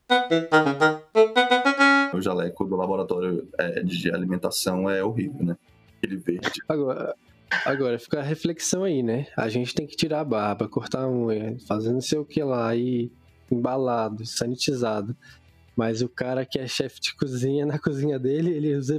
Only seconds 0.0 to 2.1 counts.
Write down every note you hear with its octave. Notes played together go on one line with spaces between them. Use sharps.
B3
E3
D#3
C#3
D#3
A3
B3
B3
C#4
C#4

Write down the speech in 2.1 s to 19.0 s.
O jaleco do laboratório é, de alimentação é horrível, né? Aquele verde. Agora, agora, fica a reflexão aí, né? A gente tem que tirar a barba, cortar a unha, fazer não sei o que lá, e embalado, sanitizado. Mas o cara que é chefe de cozinha, na cozinha dele, ele usa